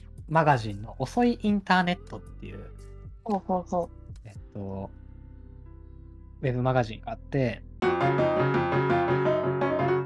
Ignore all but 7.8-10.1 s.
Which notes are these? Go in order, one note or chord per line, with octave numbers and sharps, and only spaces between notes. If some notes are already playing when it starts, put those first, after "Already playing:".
F2 F#4
C#3 F#3 F4
F2 D#4
C#3 F#3
F2
C#3 F#3
F2 F4
C#3 F#3
F#2 D#4
C#3 F#3
F#2 C#4
D#4
C#3 F#3 F4
F#4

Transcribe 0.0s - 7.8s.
マガジンの遅いインターネットっていう、ほうほうほえっと、ウェブマガジンがあって、